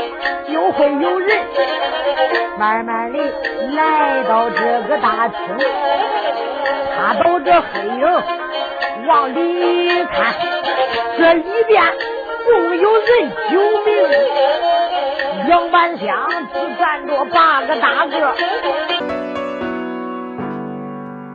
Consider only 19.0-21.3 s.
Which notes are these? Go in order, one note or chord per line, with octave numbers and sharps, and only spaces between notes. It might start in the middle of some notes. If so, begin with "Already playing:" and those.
Already playing: F#3 B3 D4 B4 D5
C#5 E5
C#5
F#3 B3 E4
D3 G3 B3 E4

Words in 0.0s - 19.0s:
就会有人。慢慢的来到这个大厅，他到这黑影往里看，这里边共有人九名，杨半香只站着八个大个，